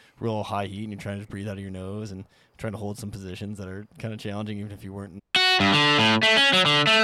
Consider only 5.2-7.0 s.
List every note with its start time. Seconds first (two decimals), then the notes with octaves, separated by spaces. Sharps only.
5.36 F#4
5.60 G2
5.73 D3
5.99 A2
6.23 A3
6.37 C#4
6.53 F#3
6.66 D3
6.87 A3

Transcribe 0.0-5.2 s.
real high heat and you're trying to breathe out of your nose and trying to hold some positions that are kind of challenging even if you weren't in